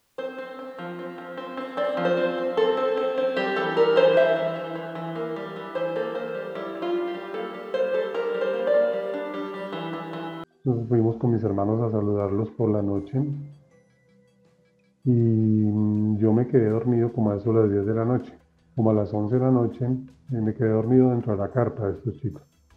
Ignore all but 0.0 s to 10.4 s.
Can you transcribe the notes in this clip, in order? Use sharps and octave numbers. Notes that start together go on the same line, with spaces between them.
C4 C5
C4
C4
F3
C4
F3
C4
C4
C4 D5
F3
C5
C4
C4
C4 A4
C4
C4
C4
G3 G4
E3 A4
G3 A#4
E3 C5
E3 E5
E3
E3
E3
E3
A#3
G3
E3
E3 C5
A#3 A4
A#3 C5
G3
G3 E4
G3
F4
G3
G4
G3
A#3 A4
G3
A#3 C5
G3 A4
G3 A#4
G3
C5
A#3
D5
A#3
G3
D4
G3
G3
E3
E3
E3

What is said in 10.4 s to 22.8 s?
nos fuimos con mis hermanos a saludarlos por la noche y mm, yo me quedé dormido como a eso a las 10 de la noche. Como a las 11 de la noche me quedé dormido dentro de la carpa de estos chicos.